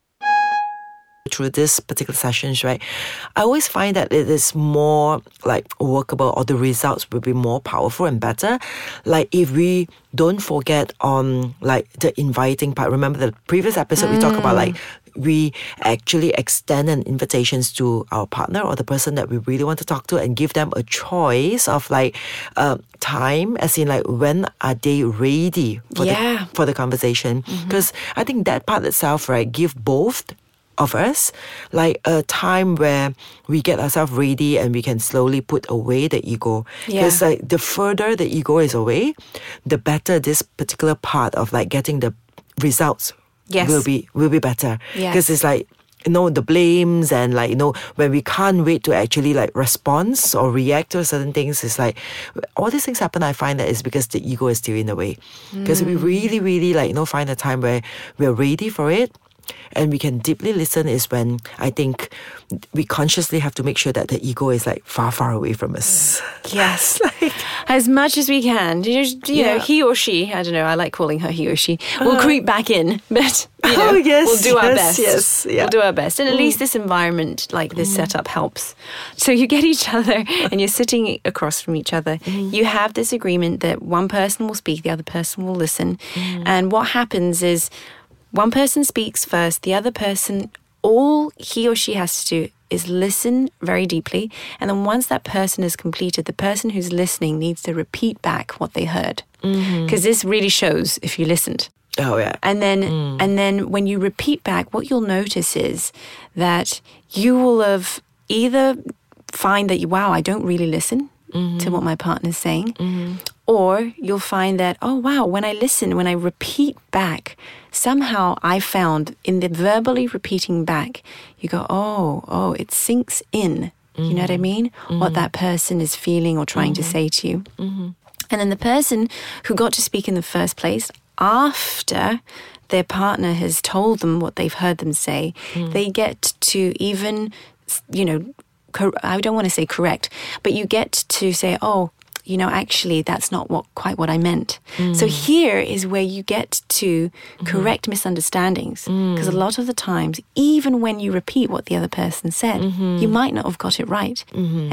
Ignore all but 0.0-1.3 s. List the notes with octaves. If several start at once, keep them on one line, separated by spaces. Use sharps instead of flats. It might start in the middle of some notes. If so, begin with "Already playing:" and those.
G#5